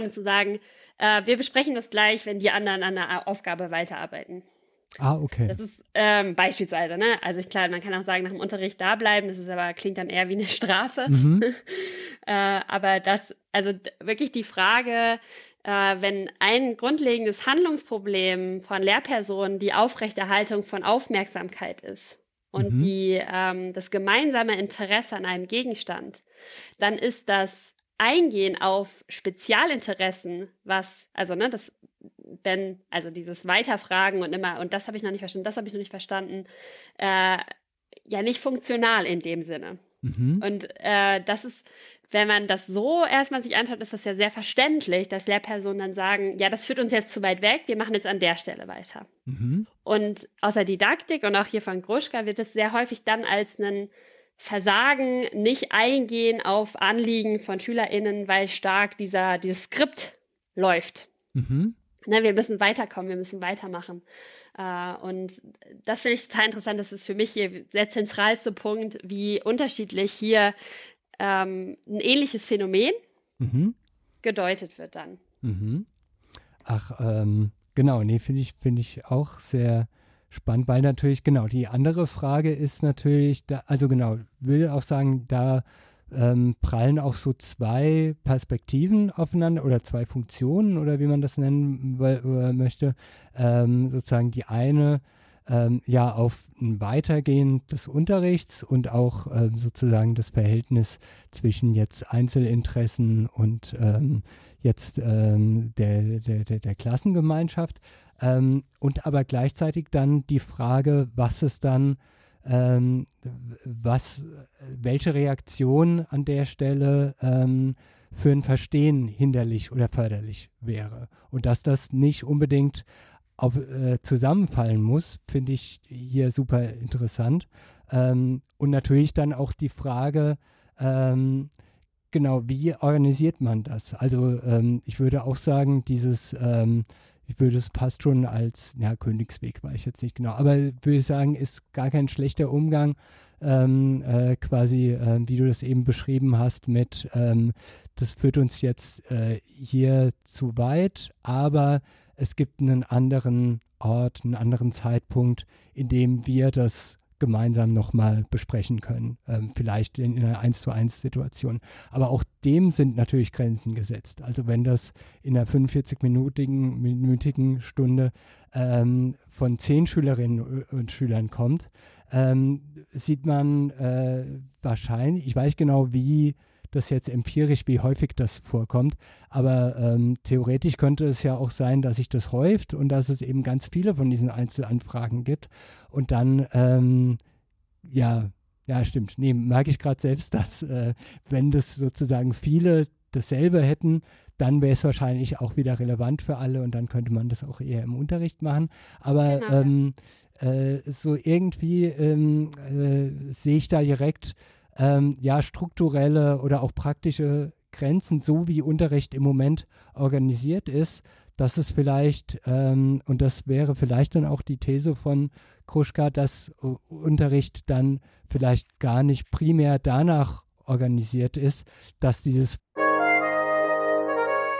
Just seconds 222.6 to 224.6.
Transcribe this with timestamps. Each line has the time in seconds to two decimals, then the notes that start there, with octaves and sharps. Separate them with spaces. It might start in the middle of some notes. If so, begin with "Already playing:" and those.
222.77 G#2 D#3 C#5
222.99 F5
223.20 D#5
223.63 G#2 D#3
224.08 C#5
224.16 A#4
224.26 C#5